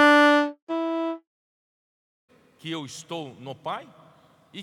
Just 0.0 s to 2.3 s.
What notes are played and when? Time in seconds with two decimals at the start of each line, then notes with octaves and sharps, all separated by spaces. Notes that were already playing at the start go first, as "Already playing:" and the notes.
Already playing: D4
0.69 E4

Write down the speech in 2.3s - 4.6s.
que eu estou no Pai e